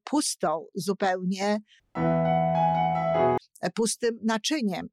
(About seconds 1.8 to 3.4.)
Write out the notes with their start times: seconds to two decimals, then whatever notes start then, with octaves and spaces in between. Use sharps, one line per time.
1.95 E2 E3 B3 E5
2.25 F#5
2.55 G#5
2.75 F#5
2.95 E5
3.14 B2 F#3 B3 G#4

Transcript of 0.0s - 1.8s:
pustą, zupełnie